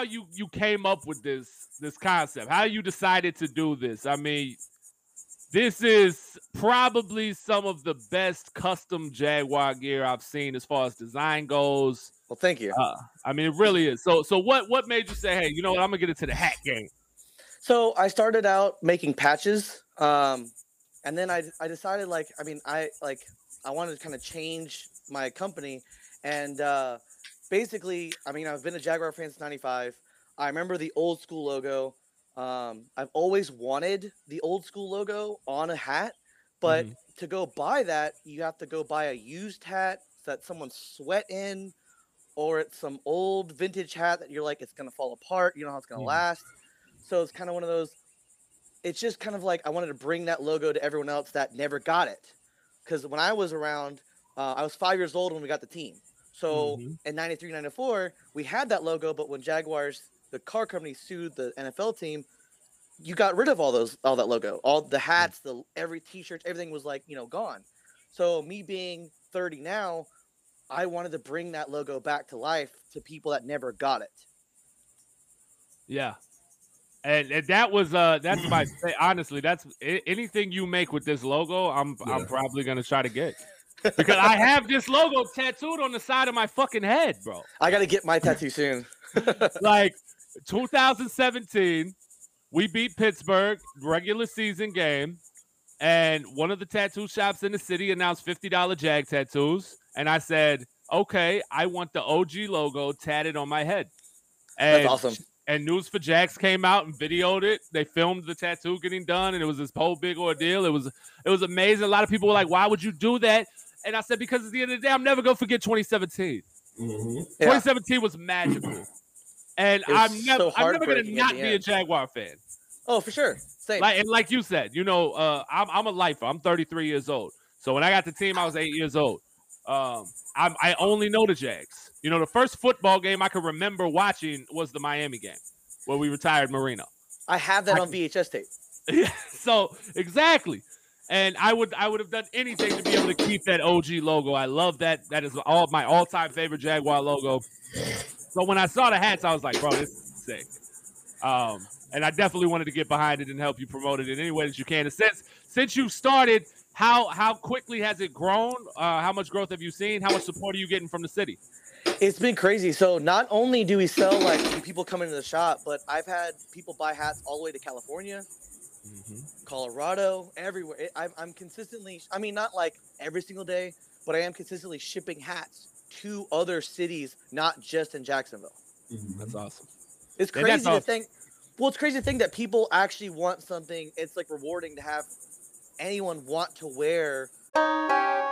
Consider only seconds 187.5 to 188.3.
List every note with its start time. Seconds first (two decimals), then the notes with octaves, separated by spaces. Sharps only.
187.55 D#4 C#5
187.88 C#4 G4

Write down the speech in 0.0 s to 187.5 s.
you you came up with this this concept. How you decided to do this? I mean, this is probably some of the best custom Jaguar gear I've seen as far as design goes. Well, thank you. Uh, I mean, it really is. So, so what what made you say, hey, you know what? I'm gonna get into the hat game. So I started out making patches, um, and then I I decided like I mean I like I wanted to kind of change my company And uh, basically, I mean, I've been a Jaguar fan since '95. I remember the old school logo. Um, I've always wanted the old school logo on a hat, but Mhm. to go buy that, you have to go buy a used hat that someone sweat in, or it's some old vintage hat that you're like, it's gonna fall apart. You know how it's gonna Yeah. last. So it's kind of one of those. It's just kind of like I wanted to bring that logo to everyone else that never got it, because when I was around, uh, I was five years old when we got the team. So Mhm. in 93, 94, we had that logo, but when Jaguars, the car company, sued the NFL team, you got rid of all those, all that logo, all the hats, the every T-shirt, everything was like you know gone. So me being 30 now, I wanted to bring that logo back to life to people that never got it. Yeah. And, and that was uh that's my honestly that's anything you make with this logo I'm I'm probably gonna try to get because I have this logo tattooed on the side of my fucking head, bro. I got to get my tattoo soon. like 2017, we beat Pittsburgh regular season game, and one of the tattoo shops in the city announced $50 Jag tattoos, and I said, "Okay, I want the OG logo tatted on my head." And, That's awesome. And News4Jax came out and videoed it. They filmed the tattoo getting done, and it was this whole big ordeal. It was it was amazing. A lot of people were like, "Why would you do that?" And I said, "Because at the end of the day, I'm never gonna forget 2017." Mhm. Yeah. 2017 was magical. And I'm never, so I'm never gonna not be a. Jaguar fan. Oh, for sure. Same. Like and like you said, you know, uh, I'm I'm a lifer. I'm 33 years old. So when I got the team, I was eight years old. Um, I'm, I only know the Jags. You know, the first football game I can remember watching was the Miami game where we retired Marino. I have that I- on VHS tape. Yeah, so exactly. And I would I would have done anything to be able to keep that OG logo. I love that. That is all my all-time favorite Jaguar logo. So when I saw the hats, I was like, bro, this is sick. Um, and I definitely wanted to get behind it and help you promote it in any way that you can. And since since you started, how how quickly has it grown? Uh, how much growth have you seen? How much support are you getting from the city? It's been crazy. So not only do we sell like people come into the shop, but I've had people buy hats all the way to California, Colorado, everywhere. It, I'm, I'm consistently. I mean, not like every single day, but I am consistently shipping hats to other cities, not just in Jacksonville. Mm-hmm. That's awesome. It's crazy that's to awesome. think. Well, it's crazy to think that people actually want something. It's like rewarding to have anyone want to wear